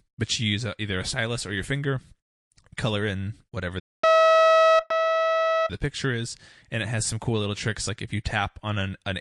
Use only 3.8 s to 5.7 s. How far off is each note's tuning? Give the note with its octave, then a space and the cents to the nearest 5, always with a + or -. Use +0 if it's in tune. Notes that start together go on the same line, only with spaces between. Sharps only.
E5 -35
E5 -25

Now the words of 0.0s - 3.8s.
but you use a, either a stylus or your finger, color in whatever